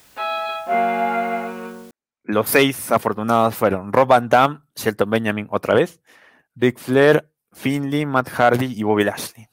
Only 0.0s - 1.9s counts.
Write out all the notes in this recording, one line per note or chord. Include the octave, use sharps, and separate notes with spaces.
E5 G#5
F#3 A#3 F5 G#5